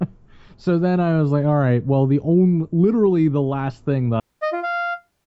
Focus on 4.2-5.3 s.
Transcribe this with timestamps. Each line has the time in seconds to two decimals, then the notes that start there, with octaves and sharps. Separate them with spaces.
4.42 D#5
4.53 F4
4.63 F5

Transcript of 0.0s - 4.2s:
so then I was like, all right, well, the only, literally the last thing that